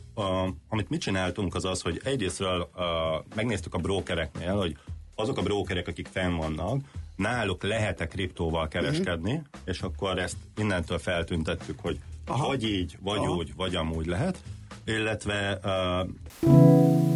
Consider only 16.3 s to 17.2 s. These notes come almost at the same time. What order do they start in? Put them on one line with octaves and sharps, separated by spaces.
E4 C#3 B3 E3